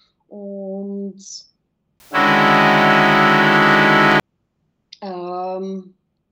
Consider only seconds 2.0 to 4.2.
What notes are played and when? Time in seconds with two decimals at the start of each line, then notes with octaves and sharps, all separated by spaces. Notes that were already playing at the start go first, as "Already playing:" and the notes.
2.13 D3 D#3 G#3 C#4 E4 F#4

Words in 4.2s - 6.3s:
ähm,